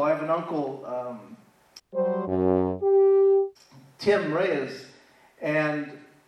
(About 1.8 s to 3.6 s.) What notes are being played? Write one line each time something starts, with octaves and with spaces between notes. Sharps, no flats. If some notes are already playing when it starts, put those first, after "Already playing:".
F#3 G3 C5
F#2
G4